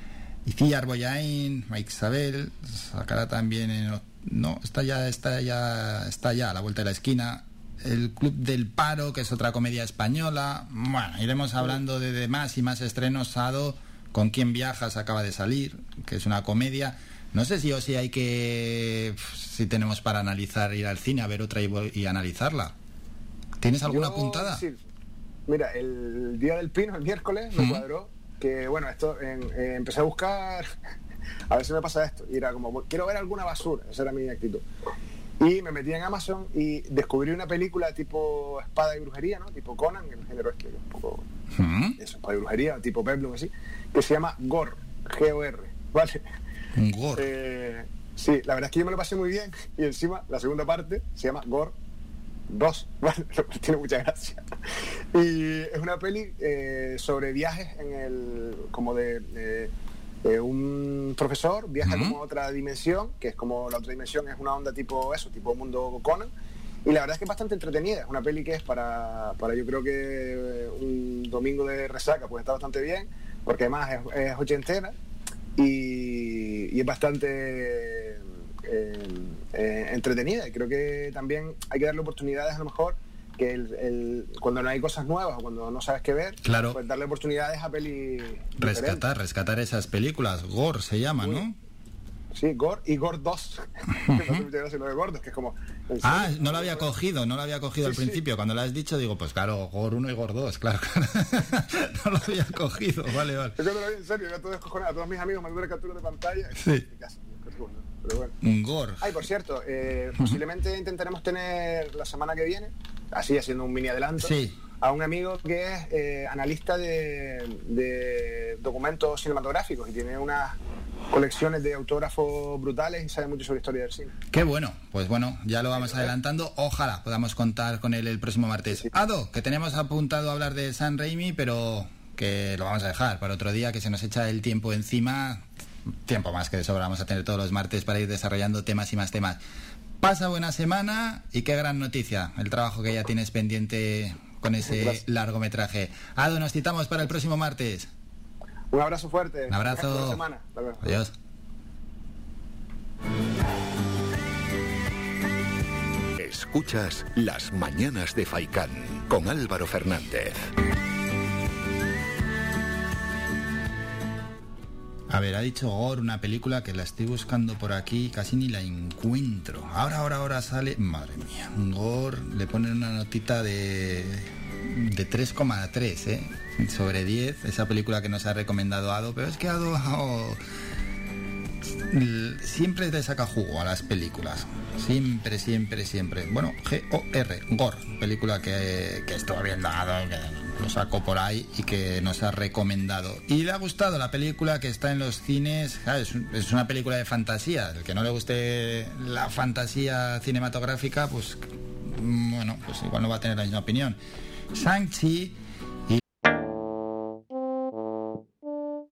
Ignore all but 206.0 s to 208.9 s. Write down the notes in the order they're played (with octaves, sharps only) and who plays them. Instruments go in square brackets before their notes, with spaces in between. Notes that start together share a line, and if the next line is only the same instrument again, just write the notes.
[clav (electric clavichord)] D#2 A#3 D4 [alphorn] A2
[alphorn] C4
A2
D4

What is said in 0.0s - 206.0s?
Iciar Boyain, Mike Isabel, sacará también en... No, está ya, está ya, está ya a la vuelta de la esquina. El Club del Paro, que es otra comedia española. Bueno, iremos hablando de, de más y más estrenos. Sado, Con quién viajas, acaba de salir, que es una comedia. No sé si o si hay que... Si tenemos para analizar, ir al cine a ver otra y, y analizarla. ¿Tienes alguna Yo, puntada? sí. Mira, el día del pino, el miércoles, me Ujú. cuadró que, bueno, esto, en- eh, empecé a buscar, a ver si me pasa esto, y era como, quiero ver alguna basura, esa era mi actitud. Y me metí en Amazon y descubrí una película tipo espada y brujería, ¿no? Tipo Conan, el género este, que es un poco ¿Mm? eso, espada y brujería, tipo Peplum, así, que se llama Gore, G-O-R, ¿vale? Un gore. Eh, sí, la verdad es que yo me lo pasé muy bien y encima la segunda parte se llama Gore 2, ¿vale? Tiene mucha gracia. Y es una peli eh, sobre viajes en el, como de, de- de un profesor, viaja Ujú. como a otra dimensión, que es como la otra dimensión es una onda tipo eso, tipo mundo Conan. Y la verdad es que es bastante entretenida, es una peli que es para, para yo creo que eh, un domingo de resaca, pues está bastante bien, porque además es, es ochentera y, y es bastante eh, eh, entretenida. Y creo que también hay que darle oportunidades a lo mejor que el, el- cuando no hay cosas nuevas o cuando no sabes qué ver, Claro. pues darle oportunidades a peli diferentes. Rescatar, rescatar esas películas. Gore se llama, ¿no? Sí, Gor y Gor 2. que lo de gordos, es como. ¿en Ah, no lo había cogido, no lo había cogido Sí, al sí. principio. Cuando lo has dicho, digo, pues claro, Gor 1 y Gor 2, claro. no lo había cogido, vale, vale. Yo lo vi en serio, yo todo descojonado, a todos mis amigos me tuve captura de pantalla. Sí. Pero bueno. Gor. Ay, por cierto, eh, posiblemente intentaremos tener la semana que viene, así haciendo un mini adelanto, Sí. a un amigo que es eh, analista de, de documentos cinematográficos y tiene unas colecciones de autógrafos brutales y sabe mucho sobre historia del cine. Qué bueno, pues bueno, ya lo vamos adelantando. Ojalá podamos contar con él el próximo martes. Ado, que tenemos apuntado a hablar de San Raimi, pero que lo vamos a dejar para otro día, que se nos echa el tiempo encima. Tiempo más que de sobra vamos a tener todos los martes para ir desarrollando temas y más temas. Pasa buena semana y qué gran noticia el trabajo que ya tienes pendiente con ese Gracias. largometraje. Ado, nos citamos para el próximo martes. Un abrazo fuerte. Un abrazo. Buena semana. Adiós. Escuchas Las Mañanas de Faicán con Álvaro Fernández. A ver, ha dicho Gore, una película que la estoy buscando por aquí casi ni la encuentro. Ahora, ahora, ahora sale. Madre mía, Gore le ponen una notita de. de 3,3, ¿eh? Sobre 10, esa película que nos ha recomendado Ado, pero es que Ado. oh, siempre te saca jugo a las películas. Siempre, siempre, siempre. Bueno, G-O-R, Gore, película que, que estuvo bien dado, que lo sacó por ahí y que nos ha recomendado. Y le ha gustado la película que está en los cines. Ah, es, un- es una película de fantasía. El que no le guste la fantasía cinematográfica, pues bueno, pues igual no va a tener la misma opinión. Shang-Chi y